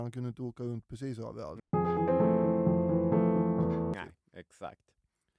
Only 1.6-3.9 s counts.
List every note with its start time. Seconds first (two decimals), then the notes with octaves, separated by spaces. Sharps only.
1.73 F2 G#4
1.85 G#4
1.97 E3 G#4
2.08 C4
2.20 F2 A3
2.43 E3
2.66 F2
2.89 E3
3.12 F2 A3
3.36 E3
3.58 E2